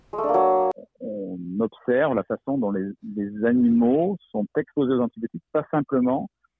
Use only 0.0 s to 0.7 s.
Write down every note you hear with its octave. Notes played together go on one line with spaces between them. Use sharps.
G#3
A3
D4
A#3
F#3